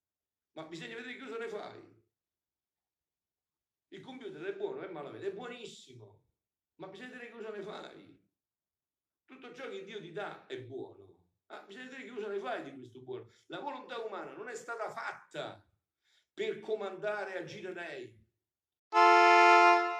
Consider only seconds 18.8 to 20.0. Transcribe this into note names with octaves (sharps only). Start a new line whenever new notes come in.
F4 A4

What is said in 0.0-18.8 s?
Ma bisogna vedere che cosa ne fai. Il computer è buono, è malamente, è buonissimo. Ma bisogna vedere che cosa ne fai. Tutto ciò che Dio ti dà è buono. Ah, bisogna vedere che cosa ne fai di questo buono. La volontà umana non è stata fatta per comandare e agire lei.